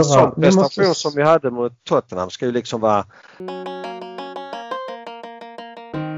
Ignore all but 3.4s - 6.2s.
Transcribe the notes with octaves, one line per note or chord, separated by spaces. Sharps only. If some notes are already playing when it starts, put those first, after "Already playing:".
Already playing: F#3
C#4
C#4
A#3
A#3
C#4
C#4
A#3
C5
A#3
A#3
A#3
A#3
A#3
A#3
D#3 C4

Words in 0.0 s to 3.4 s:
en sån prestation måste... som vi hade mot Tottenham ska ju liksom vara